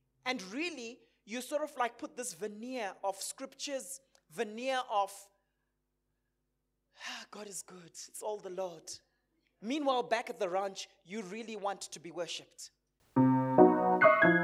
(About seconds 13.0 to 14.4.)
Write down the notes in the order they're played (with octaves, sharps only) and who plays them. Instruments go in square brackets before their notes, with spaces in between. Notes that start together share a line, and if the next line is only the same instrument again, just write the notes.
[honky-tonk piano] C3
F#3 B3 D#4 F#4
D#5 E5 C#6 D#6 F#6 C7
F3 E4 G#6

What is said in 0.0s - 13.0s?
and really you sort of like put this veneer of scriptures, veneer of, God is good, it's all the Lord. Meanwhile, back at the ranch, you really want to be worshipped.